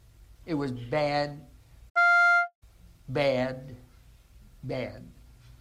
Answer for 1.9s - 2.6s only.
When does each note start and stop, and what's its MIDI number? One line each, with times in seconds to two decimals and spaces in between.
1.97 2.40 77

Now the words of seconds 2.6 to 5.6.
bad, bad.